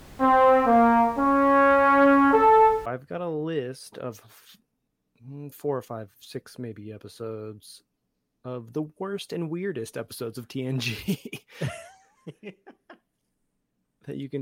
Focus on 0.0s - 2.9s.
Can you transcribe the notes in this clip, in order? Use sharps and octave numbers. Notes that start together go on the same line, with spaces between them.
C4
A#3
C#4
A4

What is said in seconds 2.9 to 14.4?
i've got a list of mm, four or five six maybe episodes of the worst and weirdest episodes of tng that you can